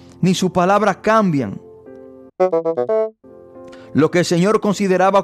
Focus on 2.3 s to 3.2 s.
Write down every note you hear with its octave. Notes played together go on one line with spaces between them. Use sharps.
F#3
E3
E3
B2
A3